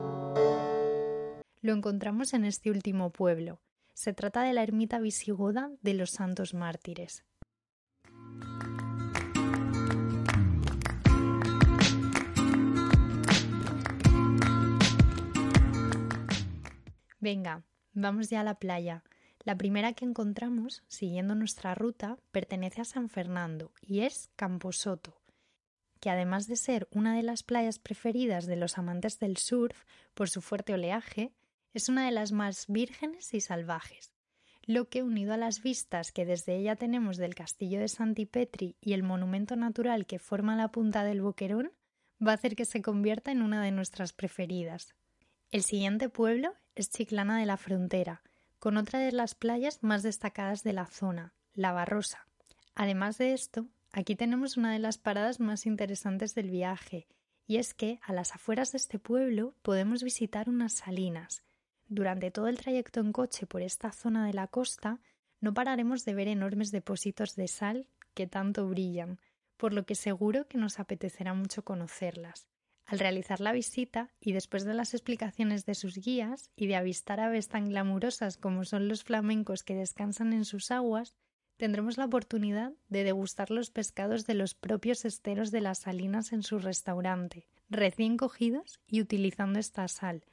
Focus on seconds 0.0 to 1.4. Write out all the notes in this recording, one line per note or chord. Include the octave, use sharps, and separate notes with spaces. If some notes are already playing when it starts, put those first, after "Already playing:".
Already playing: C#3 F#3 A3
D3 A3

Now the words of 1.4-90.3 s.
lo encontramos en este último pueblo. Se trata de la ermita visigoda de los Santos Mártires. Venga, vamos ya a la playa. La primera que encontramos, siguiendo nuestra ruta, pertenece a San Fernando y es Camposoto, que además de ser una de las playas preferidas de los amantes del surf por su fuerte oleaje, es una de las más vírgenes y salvajes, lo que unido a las vistas que desde ella tenemos del castillo de Santipetri y el monumento natural que forma la punta del Boquerón, va a hacer que se convierta en una de nuestras preferidas. El siguiente pueblo es Chiclana de la Frontera, con otra de las playas más destacadas de la zona, La Barrosa. Además de esto, aquí tenemos una de las paradas más interesantes del viaje, Y es que a las afueras de este pueblo podemos visitar unas salinas. Durante todo el trayecto en coche por esta zona de la costa no pararemos de ver enormes depósitos de sal que tanto brillan, por lo que seguro que nos apetecerá mucho conocerlas. Al realizar la visita y después de las explicaciones de sus guías y de avistar aves tan glamurosas como son los flamencos que descansan en sus aguas, tendremos la oportunidad de degustar los pescados de los propios esteros de las salinas en su restaurante, recién cogidos y utilizando esta sal.